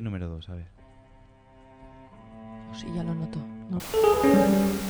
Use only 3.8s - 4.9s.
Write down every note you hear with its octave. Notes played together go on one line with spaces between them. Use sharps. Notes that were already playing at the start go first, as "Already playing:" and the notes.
A4
G#4
B4
C#4
G3